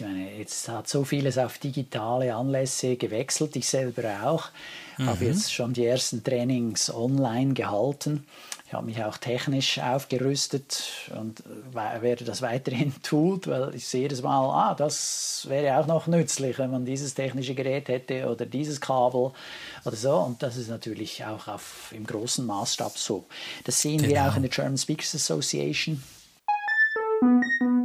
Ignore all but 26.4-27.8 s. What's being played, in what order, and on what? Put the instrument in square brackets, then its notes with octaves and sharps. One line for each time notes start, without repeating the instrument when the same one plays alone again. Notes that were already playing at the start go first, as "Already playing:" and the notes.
[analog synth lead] G#5
A6
A4
B3
A#6
B3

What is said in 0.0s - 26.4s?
meine, jetzt hat so vieles auf digitale Anlässe gewechselt. Ich selber auch. Mhm. Habe jetzt schon die ersten Trainings online gehalten. Ich habe mich auch technisch aufgerüstet und werde das weiterhin tun, weil ich sehe jedes Mal, ah, das wäre auch noch nützlich, wenn man dieses technische Gerät hätte oder dieses Kabel oder so. Und das ist natürlich auch auf, im großen Maßstab so. Das sehen genau. wir auch in der German Speakers Association